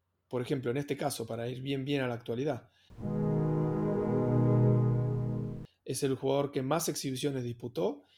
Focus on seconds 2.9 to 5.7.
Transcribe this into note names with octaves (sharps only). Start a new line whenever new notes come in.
B2 D#3 G#3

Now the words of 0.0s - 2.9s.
por ejemplo, en este caso, para ir bien bien a la actualidad,